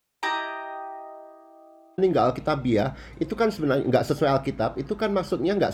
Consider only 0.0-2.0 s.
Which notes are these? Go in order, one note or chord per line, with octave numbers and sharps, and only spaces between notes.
E4 G4 D#5 A#5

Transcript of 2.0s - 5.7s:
ini enggak Alkitabiah, itu kan sebenarnya enggak sesuai Alkitab, itu kan maksudnya enggak